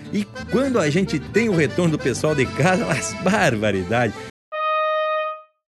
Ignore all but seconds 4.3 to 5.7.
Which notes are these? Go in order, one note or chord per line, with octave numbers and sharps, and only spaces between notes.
D#5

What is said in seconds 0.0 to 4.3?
E quando a gente tem o retorno do pessoal de casa, mas barbaridade,